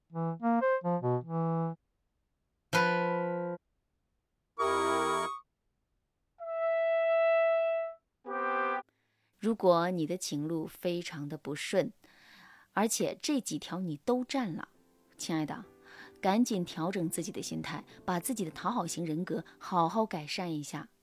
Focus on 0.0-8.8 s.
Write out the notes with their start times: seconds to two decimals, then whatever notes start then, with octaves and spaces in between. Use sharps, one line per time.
0.12 E3
0.42 A#3
0.62 C5
0.84 F3
1.02 B2
1.24 E3
2.73 F3 B4
4.59 F2 E4 G4 A#4 C#6 D#6
6.40 E5
8.26 B3 C4 G4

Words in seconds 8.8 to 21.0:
如果你的情路非常的不顺，而且这几条你都占了，亲爱的。赶紧调整自己的心态，把自己的讨好型人格好好改善一下。